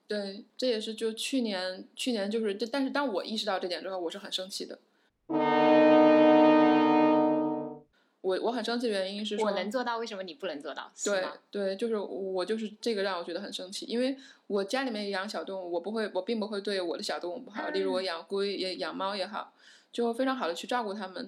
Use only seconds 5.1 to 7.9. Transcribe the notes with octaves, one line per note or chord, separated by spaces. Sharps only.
D3 D#3 B3 D#4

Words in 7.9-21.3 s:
我我很生气的原因是说，我能做到，为什么你不能做到？是对吗？对，就是我就是这个让我觉得很生气，因为我家里面养小动物，我不会，我并不会对我的小动物不好，例如我养龟也养猫也好，就非常好的去照顾它们。